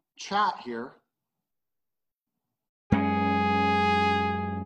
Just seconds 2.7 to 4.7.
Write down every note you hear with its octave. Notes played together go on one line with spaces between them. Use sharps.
F#2 G#3 C#4 G#4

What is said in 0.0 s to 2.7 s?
chat here.